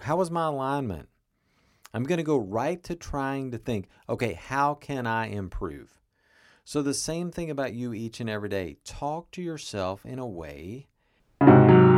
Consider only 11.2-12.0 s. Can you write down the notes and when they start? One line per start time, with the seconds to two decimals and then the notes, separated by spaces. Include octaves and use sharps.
11.41 C#3
11.47 G#2 C3 F#4
11.69 F#3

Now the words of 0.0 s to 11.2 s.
How was my alignment? I'm going to go right to trying to think, okay, how can I improve? So, the same thing about you each and every day. Talk to yourself in a way